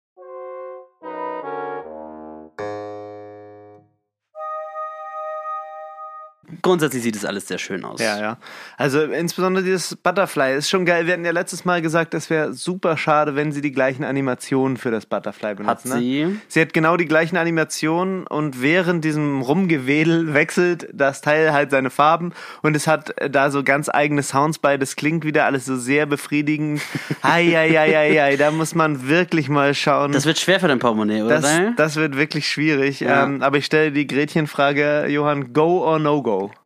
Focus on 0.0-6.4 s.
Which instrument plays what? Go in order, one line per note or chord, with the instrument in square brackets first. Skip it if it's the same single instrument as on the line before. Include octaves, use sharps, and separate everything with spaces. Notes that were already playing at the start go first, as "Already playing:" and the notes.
[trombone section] F#4 C5
F#2 D#4 B4
D3 C#4 F#4 A#4
D#2
[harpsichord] G#2
[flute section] D#5 G5 D#6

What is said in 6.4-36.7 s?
grundsätzlich sieht es alles sehr schön aus. Ja, ja. Also insbesondere dieses Butterfly ist schon geil. Wir hatten ja letztes Mal gesagt, es wäre super schade, wenn sie die gleichen Animationen für das Butterfly benutzen. Hat sie. Ne? Sie hat genau die gleichen Animationen und während diesem Rumgewedel wechselt das Teil halt seine Farben und es hat äh, da so ganz eigene Sounds bei. Das klingt wieder alles so sehr befriedigend. Eieieiei, da muss man wirklich mal schauen. Das wird schwer für dein Portemonnaie, oder? Das, das wird wirklich schwierig. Ja. Ähm, aber ich stelle die Gretchenfrage, Johann, go or no go?